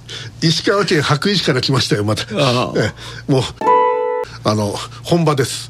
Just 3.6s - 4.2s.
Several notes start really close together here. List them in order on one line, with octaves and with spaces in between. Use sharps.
A5 A4 B4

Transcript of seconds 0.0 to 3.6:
ー、石川県羽咋市から来ましたよまた。えー、もう